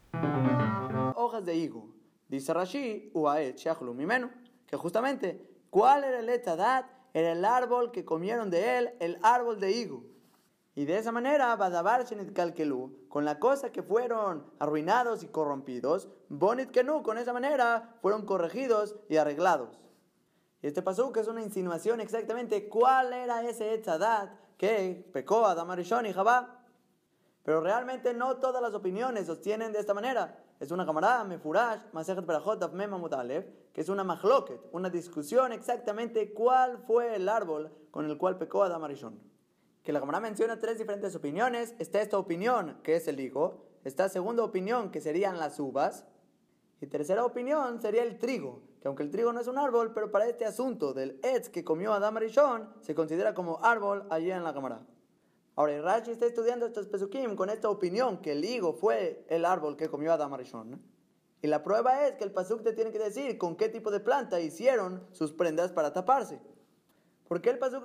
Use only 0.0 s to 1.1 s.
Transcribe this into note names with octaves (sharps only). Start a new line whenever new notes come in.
E3
D3
C3
B2 D4
A2 G3
C3
A2 C3